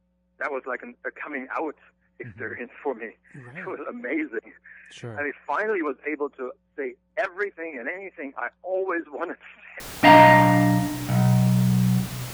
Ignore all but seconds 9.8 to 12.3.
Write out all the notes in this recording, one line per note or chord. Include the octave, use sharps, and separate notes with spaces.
B1 D4 D#5 F5 A#5
B1